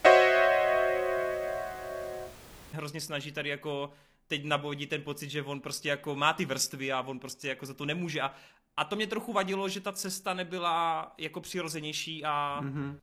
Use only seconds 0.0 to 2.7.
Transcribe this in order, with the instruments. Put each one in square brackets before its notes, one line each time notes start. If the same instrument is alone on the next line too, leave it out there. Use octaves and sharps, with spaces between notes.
[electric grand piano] F#4 C5 C#5 D#5 E5 F#5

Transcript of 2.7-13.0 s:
hrozně snaží tady jako teď nabodí ten pocit, že on prostě jako má ty vrstvy a on prostě jako za to nemůže a, a to mě trochu vadilo, že ta cesta nebyla jako přirozenější a mm-hmm.